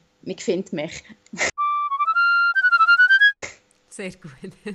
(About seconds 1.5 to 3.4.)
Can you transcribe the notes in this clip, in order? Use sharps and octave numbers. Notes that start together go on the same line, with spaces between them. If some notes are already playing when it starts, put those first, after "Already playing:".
D6
C#6
D6
E6
F6
G6
F#6
F6
E6
F6
F#6
G6
G#6